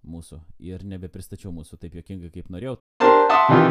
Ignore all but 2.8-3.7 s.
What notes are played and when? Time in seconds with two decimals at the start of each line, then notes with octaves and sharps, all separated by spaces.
3.00 D4 G4 A#4 C5 A5 C6
3.29 E5 F#5 A5 C6 D6 D#6
3.48 C3 D#3 E3 D#4 F4 G4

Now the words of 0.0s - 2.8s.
mūsų ir nebepristačiau mūsų taip jokingai, kaip norėjau.